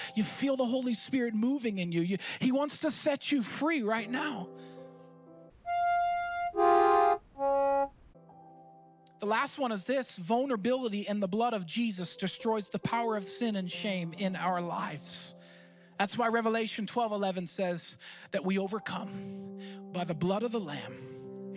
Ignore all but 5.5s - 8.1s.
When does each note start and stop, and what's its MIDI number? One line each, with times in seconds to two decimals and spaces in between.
5.67 6.47 77
6.56 7.13 65
6.56 7.13 67
6.56 7.13 68
7.37 7.83 61